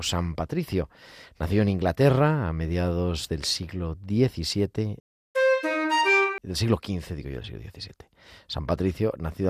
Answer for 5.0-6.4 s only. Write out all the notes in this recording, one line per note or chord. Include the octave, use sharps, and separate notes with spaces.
C5
D#4
A#5
G4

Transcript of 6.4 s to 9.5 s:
del siglo XV, digo yo, del siglo XVII. San Patricio, nacido